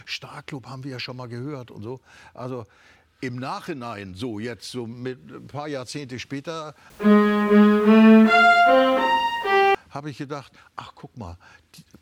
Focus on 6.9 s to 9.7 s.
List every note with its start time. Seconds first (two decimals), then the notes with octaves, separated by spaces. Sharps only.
7.02 G#3
7.50 G#3
7.84 A3
8.27 F5
8.67 C4
9.00 A#5
9.44 G4